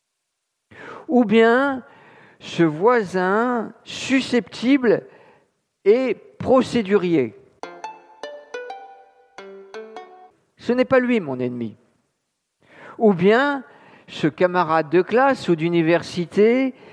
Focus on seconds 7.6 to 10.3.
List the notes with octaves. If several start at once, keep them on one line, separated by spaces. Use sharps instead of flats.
F3
A5
D5
B4
G5
G3
A3
F#4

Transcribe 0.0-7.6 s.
Ou bien ce voisin susceptible et procédurier.